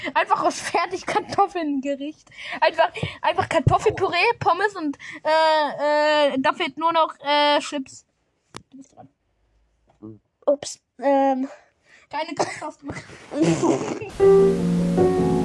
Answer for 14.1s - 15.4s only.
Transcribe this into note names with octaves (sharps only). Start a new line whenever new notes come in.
F3 G4
A#3 C#4
F3
A#3 C#4
F#2 F#4
C#3 E3 A3 C4